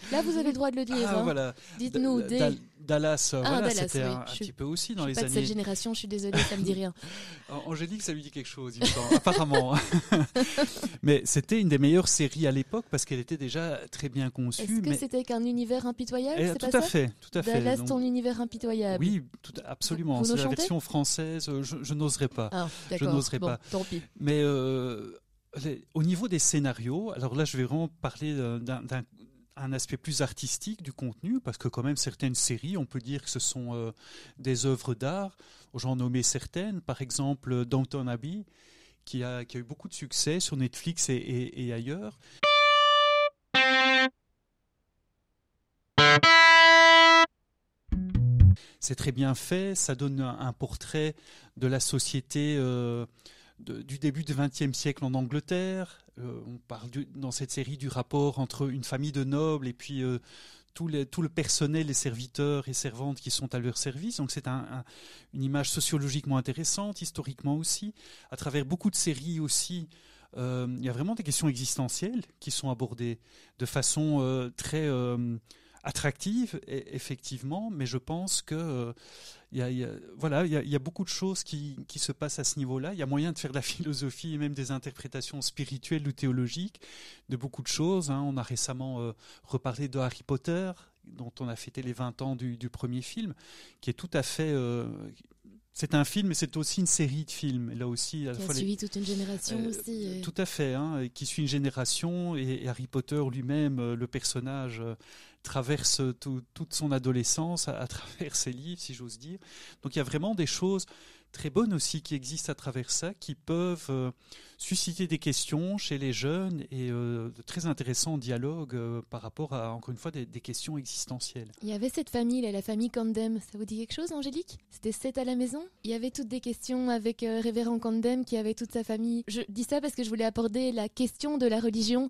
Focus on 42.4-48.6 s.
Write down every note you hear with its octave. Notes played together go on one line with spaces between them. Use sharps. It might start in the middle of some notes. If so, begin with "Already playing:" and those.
D5
C4
D3
E4
F#3
B2
F#2